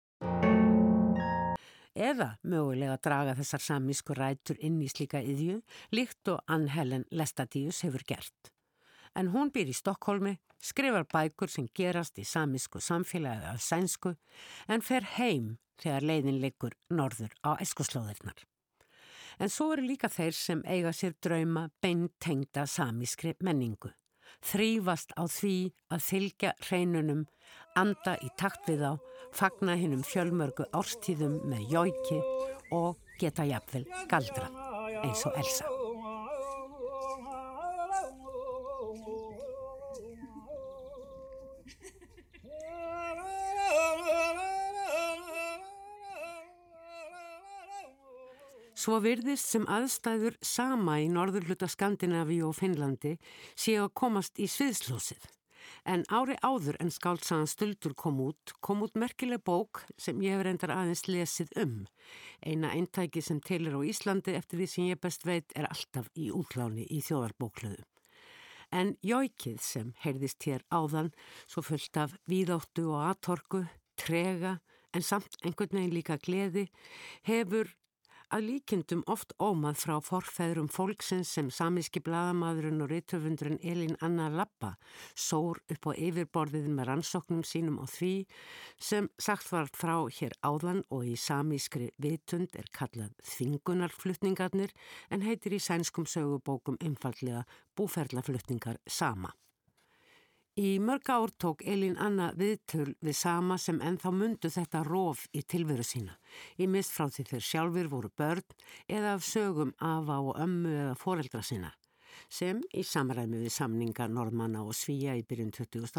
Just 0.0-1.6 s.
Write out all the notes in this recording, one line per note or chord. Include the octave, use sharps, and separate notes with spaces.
A#1 F2
F#3 A3 C#5
A#5 G#6